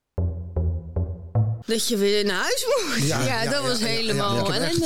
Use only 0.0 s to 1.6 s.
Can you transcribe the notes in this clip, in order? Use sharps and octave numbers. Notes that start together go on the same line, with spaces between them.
F2
E2
F2
A2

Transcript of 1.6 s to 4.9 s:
dat je weer naar huis moet. Ja, dat was helemaal ellende.